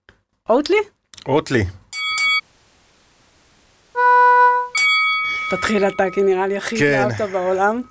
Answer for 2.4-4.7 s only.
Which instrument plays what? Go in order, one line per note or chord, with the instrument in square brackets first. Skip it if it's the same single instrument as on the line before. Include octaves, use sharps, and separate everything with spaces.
[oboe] B4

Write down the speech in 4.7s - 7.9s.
תתחיל אתה, כי נראה לי הכי כן. התאהבת בעולם.